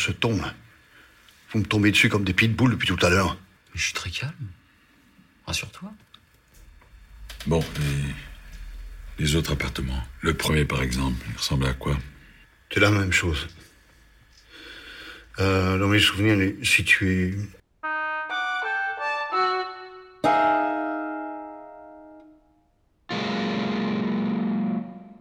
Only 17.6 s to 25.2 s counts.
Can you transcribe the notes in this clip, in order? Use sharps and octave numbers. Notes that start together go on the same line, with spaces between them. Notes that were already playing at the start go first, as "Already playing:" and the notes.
D#4
F#5 D6
A4 G5
D5 A5
F#4 E6
D#4 G#4 E5 F5
F#3 G#3 A#3 F4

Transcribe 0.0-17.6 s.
ce ton là Vous me tombez dessus comme des pitbulls depuis tout à l'heure. Je suis très calme. Rassure-toi. Bon, les, les autres appartements? Le premier, par exemple, il ressemblait à quoi? C'est la même chose. Euh, dans mes souvenirs, il est situé